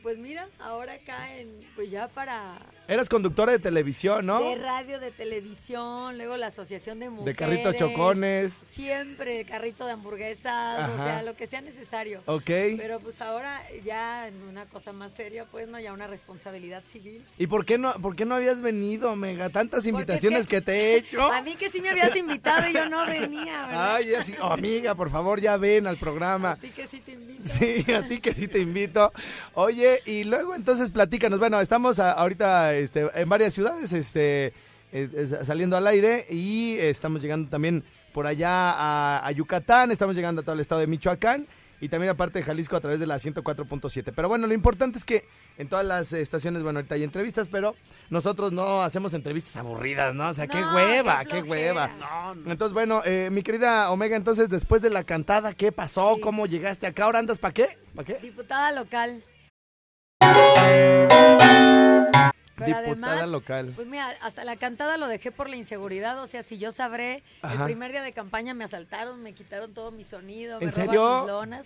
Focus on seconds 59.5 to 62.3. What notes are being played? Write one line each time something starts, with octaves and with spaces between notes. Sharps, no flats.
C#3 F#4
G#4 B4 C#5
C3 F#3
C4 D#4 B4
C4 F#4 A4 D#5
C#3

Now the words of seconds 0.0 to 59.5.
pues mira, ahora caen, pues ya para Eras conductora de televisión, ¿no? de radio, de televisión, luego la asociación de mujeres. De carritos chocones. Siempre carrito de hamburguesas, o sea, lo que sea necesario. Ok. Pero pues ahora ya en una cosa más seria, pues no, ya una responsabilidad civil. ¿Y por qué no, por qué no habías venido, Mega? Tantas invitaciones es que te he hecho. A mí que sí me habías invitado y yo no venía, ¿verdad? Ay, así, oh, amiga, por favor, ya ven al A programa. ti que sí te invito. Sí, a ti que sí te invito. Oye, y luego entonces platícanos. Bueno, estamos a- ahorita este, en varias ciudades este, eh, saliendo al aire y estamos llegando también por allá a, a Yucatán, estamos llegando a todo el estado de Michoacán y también aparte de Jalisco a través de la 104.7. Pero bueno, lo importante es que en todas las estaciones, bueno, ahorita hay entrevistas, pero nosotros no hacemos entrevistas aburridas, ¿no? O sea, qué No, hueva, qué qué, flojera. hueva. Entonces, bueno, eh, mi querida Omega, entonces después de la cantada, ¿qué pasó? Sí. ¿Cómo llegaste acá? ¿Ahora andas para qué? ¿Para qué? Diputada local.